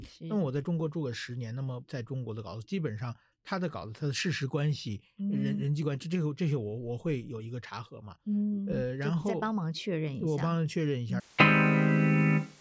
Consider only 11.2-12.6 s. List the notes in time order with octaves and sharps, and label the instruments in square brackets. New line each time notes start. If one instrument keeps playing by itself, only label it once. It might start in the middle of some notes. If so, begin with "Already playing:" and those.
[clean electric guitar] D#3 G3 G#3 B3 C4